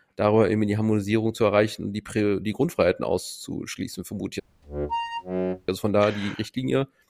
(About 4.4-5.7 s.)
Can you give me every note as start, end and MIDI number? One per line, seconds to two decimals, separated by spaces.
4.65 4.84 38
4.91 5.17 82
5.21 5.52 42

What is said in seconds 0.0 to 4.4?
darüber eben die Harmonisierung zu erreichen und die, Prä die Grundfreiheiten auszuschließen, vermute ich.